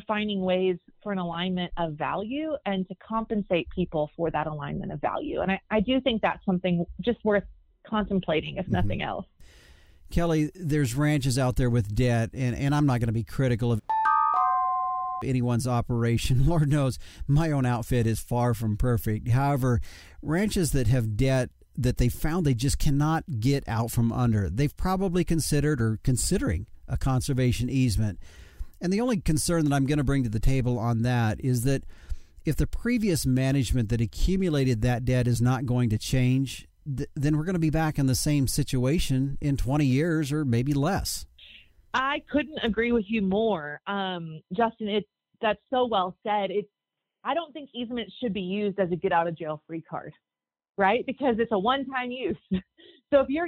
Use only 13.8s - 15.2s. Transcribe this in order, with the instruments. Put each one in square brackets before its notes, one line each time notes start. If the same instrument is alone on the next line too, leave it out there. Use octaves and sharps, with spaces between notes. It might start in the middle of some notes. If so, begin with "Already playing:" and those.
[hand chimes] A5
A#5 D6 D#6 G6
F#5 C6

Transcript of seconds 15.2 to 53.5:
anyone's operation. Lord knows my own outfit is far from perfect. However, ranches that have debt that they found they just cannot get out from under, they've probably considered or considering a conservation easement. And the only concern that I'm going to bring to the table on that is that if the previous management that accumulated that debt is not going to change, th- then we're going to be back in the same situation in 20 years or maybe less. I couldn't agree with you more, um, Justin. It's that's so well said. It's I don't think easements should be used as a get out of jail free card right? Because it's a one time use. so if you're